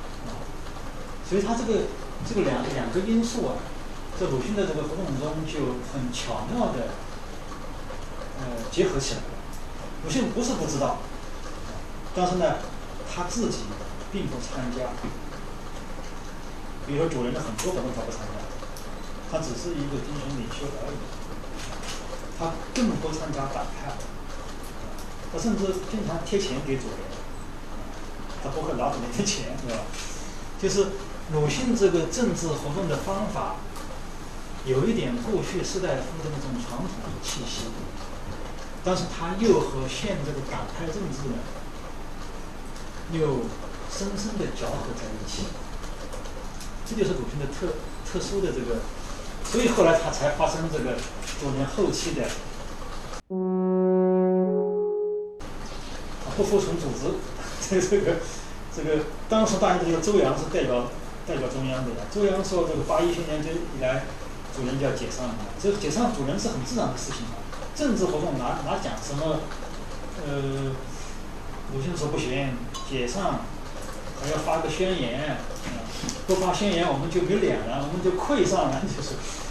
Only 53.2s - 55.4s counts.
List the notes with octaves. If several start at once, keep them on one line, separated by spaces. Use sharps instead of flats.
F#3
G#4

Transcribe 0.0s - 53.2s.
啊，所以他这个这个两两个因素啊，在鲁迅的这个活动中就很巧妙的呃结合起来了。鲁迅不是不知道，但是呢。他自己并不参加，比如说主人的很多活动他不参加，他只是一个精神领袖而已，他更不参加党派，他甚至经常贴钱给主人，他不会拿主人的钱，对吧？就是鲁迅这个政治活动的方法，有一点过去士大夫的那种传统的气息，但是他又和现在的党派政治呢？又深深的搅合在一起，这就是鲁迅的特特殊的这个，所以后来他才发生这个多年后期的